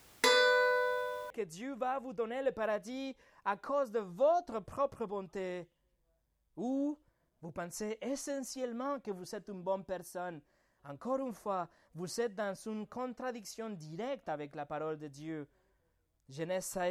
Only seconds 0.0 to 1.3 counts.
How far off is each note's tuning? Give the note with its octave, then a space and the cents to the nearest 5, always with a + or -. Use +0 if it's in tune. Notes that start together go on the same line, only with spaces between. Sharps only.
B4 +15 D5 +30